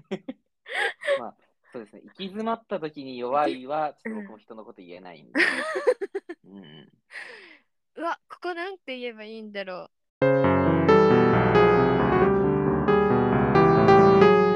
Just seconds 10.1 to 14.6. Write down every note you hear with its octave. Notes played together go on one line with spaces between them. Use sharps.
C#3 C5
F#2
E3
G3 A4
B2
B1
F3 G#4
C3
D2
F#4
G3 G4
D3
D#2
G3 G#4
B2
C#2
E3 G4
A2
G4
G3
F#3 G#4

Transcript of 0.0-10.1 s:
まあ、そうですね。行き詰まった時に弱いは、ちょっと僕も人のこと言えないんで。うん。うわここなんて言えばいいんだろうっ